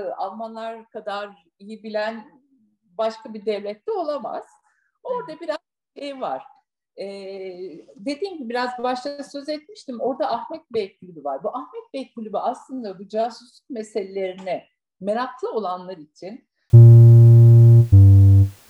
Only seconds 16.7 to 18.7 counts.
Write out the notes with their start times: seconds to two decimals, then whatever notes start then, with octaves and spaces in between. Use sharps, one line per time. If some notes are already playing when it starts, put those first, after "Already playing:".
16.73 A#2
17.92 G2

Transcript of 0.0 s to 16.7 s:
Almanlar kadar iyi bilen başka bir devlette olamaz. Orada biraz şey var. E, dediğim gibi biraz başta söz etmiştim. Orada Ahmet Bey Kulübü var. Bu Ahmet Bey Kulübü aslında bu casusluk meselelerine meraklı olanlar için